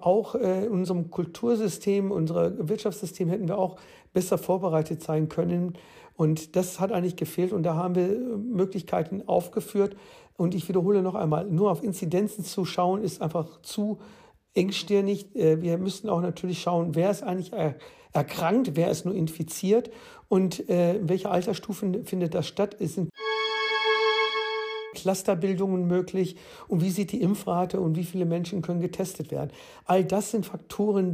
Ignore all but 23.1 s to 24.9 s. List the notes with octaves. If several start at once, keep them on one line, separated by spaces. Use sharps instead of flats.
A4 C#6 G#6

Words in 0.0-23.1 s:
auch äh, in unserem Kultursystem, unserem Wirtschaftssystem hätten wir auch besser vorbereitet sein können. Und das hat eigentlich gefehlt. Und da haben wir äh, Möglichkeiten aufgeführt. Und ich wiederhole noch einmal, nur auf Inzidenzen zu schauen, ist einfach zu engstirnig. Äh, wir müssen auch natürlich schauen, wer ist eigentlich erkrankt, wer ist nur infiziert und äh, in welcher Altersstufen findet das statt? Sind